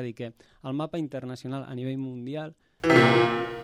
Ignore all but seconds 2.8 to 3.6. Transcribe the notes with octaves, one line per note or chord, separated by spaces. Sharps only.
E3
C3
A#2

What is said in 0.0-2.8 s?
dir, que al mapa internacional a nivell mundial